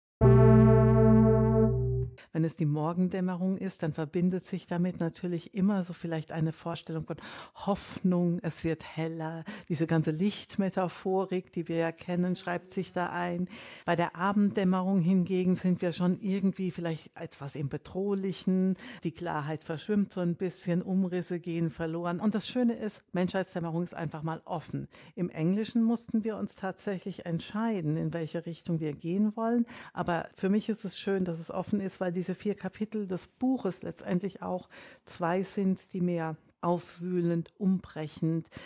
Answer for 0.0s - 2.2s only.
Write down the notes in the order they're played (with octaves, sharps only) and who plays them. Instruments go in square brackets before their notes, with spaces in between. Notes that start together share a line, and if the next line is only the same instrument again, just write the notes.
[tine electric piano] B1 B2 G4 [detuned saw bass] A3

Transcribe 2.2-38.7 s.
wenn es die Morgendämmerung ist, dann verbindet sich damit natürlich immer so vielleicht eine Vorstellung von Hoffnung, es wird heller. Diese ganze Lichtmetaphorik, die wir ja kennen, schreibt sich da ein. Bei der Abenddämmerung hingegen sind wir schon irgendwie vielleicht etwas im Bedrohlichen. Die Klarheit verschwimmt so ein bisschen, Umrisse gehen verloren. Und das Schöne ist, Menschheitsdämmerung ist einfach mal offen. Im Englischen mussten wir uns tatsächlich entscheiden, in welche Richtung wir gehen wollen. Aber für mich ist es schön, dass es offen ist, weil diese vier Kapitel des Buches letztendlich auch zwei sind, die mehr aufwühlend, umbrechend,